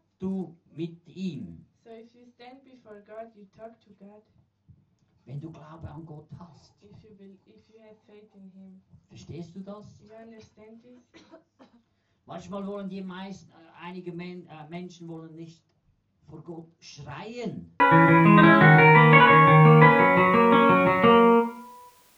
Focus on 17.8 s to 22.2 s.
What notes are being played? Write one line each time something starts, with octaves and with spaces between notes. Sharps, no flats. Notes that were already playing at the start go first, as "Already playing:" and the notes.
Already playing: C#4 B4
E3
E3
G#3
D#4
C#4 E4
D#3 F#4
D#3 A#4
A#3 B4
C#4 C#5
B4
D#3 C#5
D#3
A#3
C#4 B4
F#3
F#3
A#3
C#4
F#3
F#3
A#3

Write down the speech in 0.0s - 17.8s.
du mit ihm. So if you stand before God, you talk to God. Wenn du Glaube an Gott hast. If you bel if you have faith in Him, Verstehst du das? you understand this. Manchmal wollen die meisten, äh, einige Men, äh, Menschen wollen nicht vor Gott schreien.